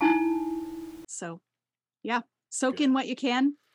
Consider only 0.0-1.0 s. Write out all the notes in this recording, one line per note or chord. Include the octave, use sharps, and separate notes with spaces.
D#4 E4 G#5 A5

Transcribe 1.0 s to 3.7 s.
So yeah, soak Good. in what you can.